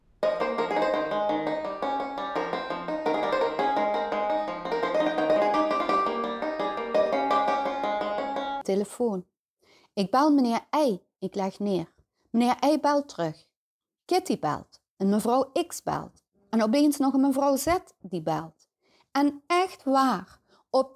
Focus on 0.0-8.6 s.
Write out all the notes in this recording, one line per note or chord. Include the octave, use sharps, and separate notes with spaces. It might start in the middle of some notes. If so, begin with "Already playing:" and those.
F3 D#5
A#3 C5
F3 A#4
G#4
D#4
C5
D#3 C5
G#3
D#3
D#4
G3
C#4
C#4
G3
F3 A#4
C4
F3
D#4
D#3 A#4
G#4
G3 A#4
C5
D#3 A#4
C#4 G#4
G#3 A#4
C4 A#4
G#3
D#4
F3
C4
A#4
F3 C5
D#5
D#4
G5
D#3 G5
D#5
G#3
G#4
D#4 G4
C4 G4
F4
G3 G4
A#3
G3
D#4
G3 G#4
A#3
G3 D#5
C#4 F5
G#3 G4
C#4 G4
C#4 F4
G#3
G#3
C#4
C#4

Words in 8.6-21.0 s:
telefoon. Ik bel meneer Ei, ik leg neer. Meneer Ei belt terug. Kitty belt en mevrouw X belt. En opeens nog een mevrouw Z die belt. En echt waar, op